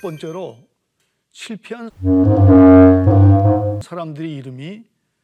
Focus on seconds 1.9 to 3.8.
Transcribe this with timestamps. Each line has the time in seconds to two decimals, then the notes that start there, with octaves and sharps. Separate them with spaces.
1.99 F#2
2.25 G#2
2.36 G2
2.47 F#2
3.06 G#2
3.10 G2
3.43 G#2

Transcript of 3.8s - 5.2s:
사람들의 이름이